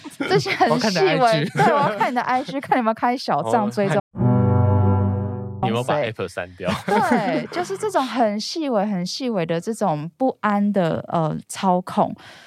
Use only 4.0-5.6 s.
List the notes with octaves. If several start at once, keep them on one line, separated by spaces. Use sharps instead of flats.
G2 B2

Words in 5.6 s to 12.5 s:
你有没有把 App 删掉？对，就是这种很细微、很细微的这种不安的呃操控，